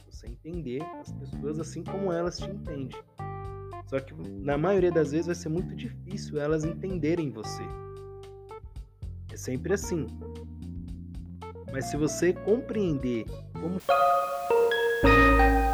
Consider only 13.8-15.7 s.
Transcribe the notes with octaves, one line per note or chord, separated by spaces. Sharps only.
C#5 F5 D#6
A#4
G#6
A1 C#4 A#4 D#6 A#6 D#7
G5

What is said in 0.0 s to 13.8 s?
você entender as pessoas assim como elas te entendem. Só que na maioria das vezes vai ser muito difícil elas entenderem você. É sempre assim. Mas se você compreender como